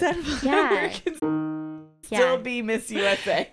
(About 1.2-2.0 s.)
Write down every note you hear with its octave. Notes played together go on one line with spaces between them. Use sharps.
D#3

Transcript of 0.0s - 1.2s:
Seth Yeah, Miller can yeah.